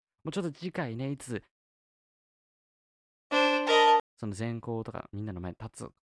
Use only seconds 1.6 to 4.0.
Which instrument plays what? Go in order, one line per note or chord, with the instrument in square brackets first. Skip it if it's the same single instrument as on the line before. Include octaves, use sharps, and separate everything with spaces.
[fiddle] D4 C5
[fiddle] A#4 D#5 [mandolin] A5 B5